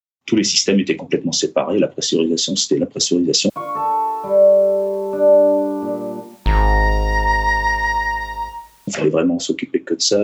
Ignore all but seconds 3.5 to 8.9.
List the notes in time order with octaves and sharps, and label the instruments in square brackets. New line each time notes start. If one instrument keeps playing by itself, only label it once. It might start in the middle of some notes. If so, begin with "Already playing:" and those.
[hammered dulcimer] F4 C#6
A4 A5
G3
D4
A#2
[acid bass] G#1 [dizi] A#5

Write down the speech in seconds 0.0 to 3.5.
tous les systèmes étaient complètement séparés. La pressurisation, c'était la pressurisation.